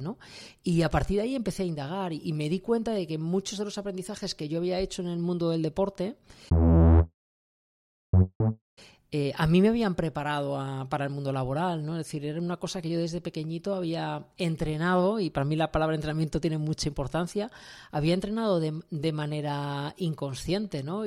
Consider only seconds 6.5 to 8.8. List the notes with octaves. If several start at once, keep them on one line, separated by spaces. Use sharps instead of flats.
E2
F#2
A2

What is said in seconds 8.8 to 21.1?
eh, a mí me habían preparado para el mundo laboral, ¿no? Es decir, era una cosa que yo desde pequeñito había entrenado, y para mí la palabra entrenamiento tiene mucha importancia, había entrenado de, de manera inconsciente, ¿no?